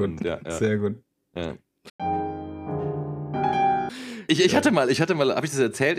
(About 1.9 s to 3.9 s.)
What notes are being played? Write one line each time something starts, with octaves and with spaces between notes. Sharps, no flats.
F2 D#3 G#3 G5
D#2 D3 F3 G#3
B1 B2 G3 G5
G#5
G5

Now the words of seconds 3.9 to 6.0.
Ich, ich hatte mal, ich hatte mal, habe ich das erzählt?